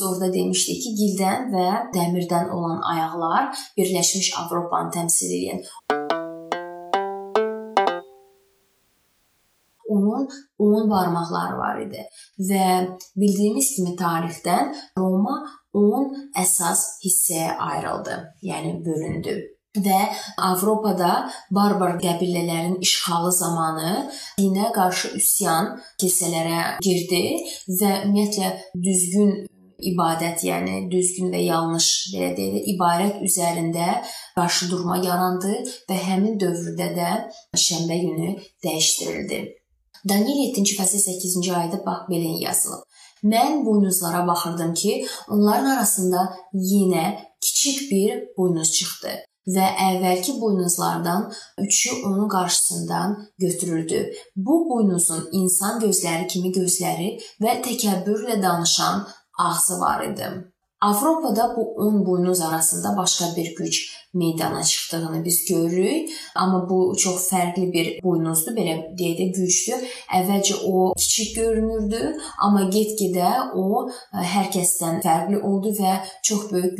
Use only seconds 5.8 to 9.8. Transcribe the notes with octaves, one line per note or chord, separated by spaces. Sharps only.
D3
E3
F3
G3
A3
G3
F3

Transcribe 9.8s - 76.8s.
onun 10 barmaqları var idi. Və bildiyimiz kimi tarixdən Roma 10 əsas hissəyə ayrıldı, yəni bölündü və Avropada barbar qəbilələrin işğalı zamanı dinə qarşı üsyan kilsələrə girdi və ümumiyyətlə düzgün ibadət, yəni düzgün və yanlış belə deyək, ibarət üzərində qarşıdurma yarandı və həmin dövrdə də şənbə günü dəyişdirildi. Daniel 7-ci fəsil 8-ci ayədə bax belə yazılıb. Mən buynuzlara baxırdım ki, onların arasında yenə kiçik bir buynuz çıxdı və əvvəlki buynuzlardan üçü onun qarşısından götürüldü. Bu buynuzun insan gözləri kimi gözləri və təkəbbürlə danışan ağzı var idi. Avropada bu 10 buynuz arasında başqa bir güc meydana çıxdığını biz görürük, amma bu çox fərqli bir buynuzdur, belə deyək də gücdür. Əvvəlcə o kiçik görünürdü, amma get-gedə o e, hər kəsdən fərqli oldu və çox böyük